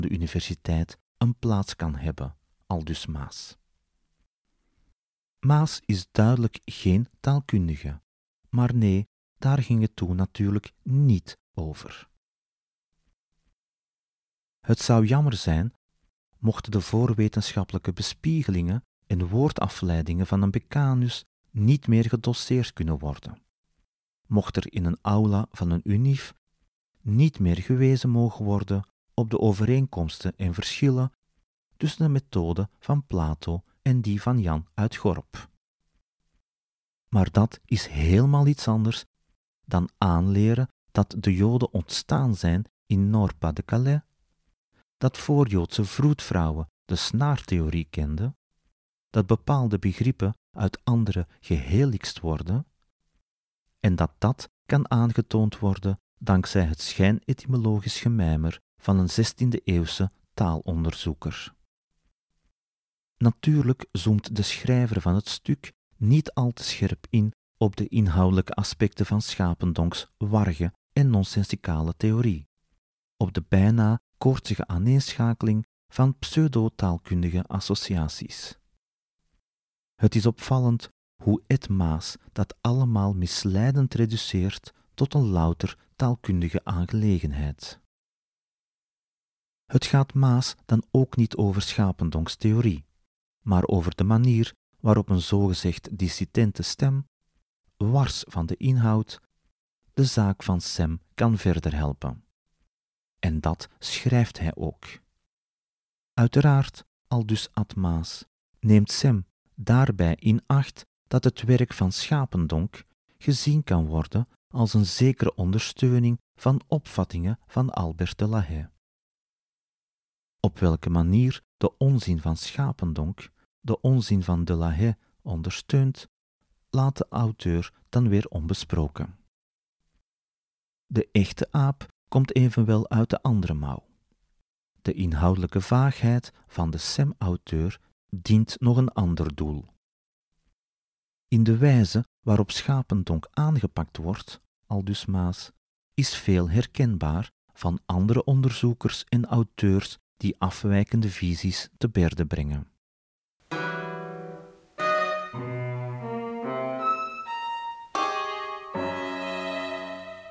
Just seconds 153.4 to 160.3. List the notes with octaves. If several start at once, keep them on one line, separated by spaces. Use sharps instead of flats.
E3 F#3 G3
F#3 D#5
B2
A#3
C3
E6
A#5
G4 G#4 D#5 C#6 D6
F#2 C#5 D#5 E5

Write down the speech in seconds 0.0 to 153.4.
de universiteit een plaats kan hebben, aldus Maas. Maas is duidelijk geen taalkundige, maar nee, daar ging het toen natuurlijk niet over. Het zou jammer zijn mochten de voorwetenschappelijke bespiegelingen en woordafleidingen van een Becanus niet meer gedosseerd kunnen worden. Mocht er in een aula van een UNIF niet meer gewezen mogen worden op de overeenkomsten en verschillen tussen de methode van Plato en die van Jan uit Gorp. Maar dat is helemaal iets anders dan aanleren dat de Joden ontstaan zijn in Norpa de Calais, dat voorjoodse vroedvrouwen de snaartheorie kenden, dat bepaalde begrippen uit andere geheeligst worden, en dat dat kan aangetoond worden dankzij het schijnetymologisch gemijmer van een 16e-eeuwse taalonderzoeker. Natuurlijk zoomt de schrijver van het stuk niet al te scherp in op de inhoudelijke aspecten van Schapendonks warge en nonsensicale theorie, op de bijna koortsige aaneenschakeling van pseudo-taalkundige associaties. Het is opvallend hoe Ed Maas dat allemaal misleidend reduceert tot een louter taalkundige aangelegenheid. Het gaat Maas dan ook niet over Schapendonks theorie, maar over de manier waarop een zogezegd dissidente stem, wars van de inhoud, de zaak van Sem kan verder helpen. En dat schrijft hij ook. Uiteraard, al dus Atmaas, neemt Sem daarbij in acht dat het werk van Schapendonk gezien kan worden als een zekere ondersteuning van opvattingen van Albert de Lahaye. Op welke manier de onzin van Schapendonk de onzin van de Lahaye ondersteunt, laat de auteur dan weer onbesproken. De echte aap komt evenwel uit de andere mouw. De inhoudelijke vaagheid van de SEM-auteur dient nog een ander doel. In de wijze waarop Schapendonk aangepakt wordt, aldus Maas, is veel herkenbaar van andere onderzoekers en auteurs die afwijkende visies te berde brengen.